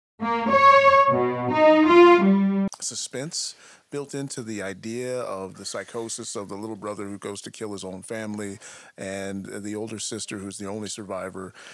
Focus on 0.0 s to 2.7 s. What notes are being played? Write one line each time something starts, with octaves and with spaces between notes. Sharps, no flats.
A#3
C#5
B2
D#4
F4
G3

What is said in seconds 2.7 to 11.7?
suspense built into the idea of the psychosis of the little brother who goes to kill his own family and the older sister who's the only survivor.